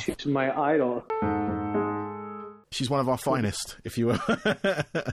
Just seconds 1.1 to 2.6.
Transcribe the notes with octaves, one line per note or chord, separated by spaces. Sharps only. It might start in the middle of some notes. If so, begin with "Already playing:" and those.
Already playing: A4
G#2
G#2
G#3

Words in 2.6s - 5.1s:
She's one of our finest, if you will.